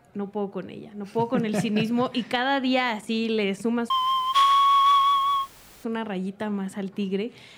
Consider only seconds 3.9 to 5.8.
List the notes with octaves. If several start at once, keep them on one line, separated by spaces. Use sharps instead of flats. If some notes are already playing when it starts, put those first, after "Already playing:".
Already playing: C6
C#6